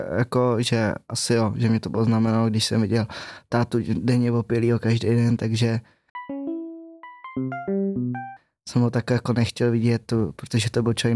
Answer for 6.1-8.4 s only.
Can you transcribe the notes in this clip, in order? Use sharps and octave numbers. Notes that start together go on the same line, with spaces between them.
B5
C#4
E4
B5
C6
C3
F5
G3
B2
G5